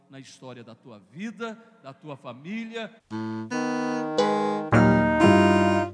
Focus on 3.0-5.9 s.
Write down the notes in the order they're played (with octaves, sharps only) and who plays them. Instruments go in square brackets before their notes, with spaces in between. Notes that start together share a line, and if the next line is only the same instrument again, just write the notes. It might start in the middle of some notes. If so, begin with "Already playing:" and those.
[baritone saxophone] A2
[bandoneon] D#3 [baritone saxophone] B3
[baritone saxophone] G#3 [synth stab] B4
[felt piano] D#2 [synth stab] A#2 F#3 F6 [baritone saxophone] G3 [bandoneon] D#4
[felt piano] G2 E4 [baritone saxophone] F4